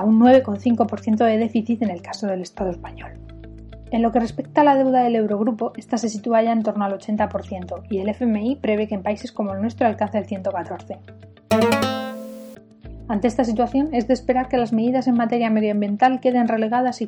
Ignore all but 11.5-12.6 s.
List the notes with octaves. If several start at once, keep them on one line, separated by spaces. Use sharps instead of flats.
A3
A#3
C#4
C4